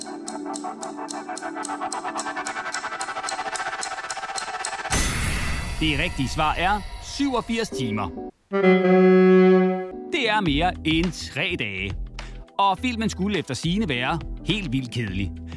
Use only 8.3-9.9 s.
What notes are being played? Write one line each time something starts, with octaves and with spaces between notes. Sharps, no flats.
G3
F#3
F#3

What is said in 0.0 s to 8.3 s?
Det rigtige svar er 87 timer.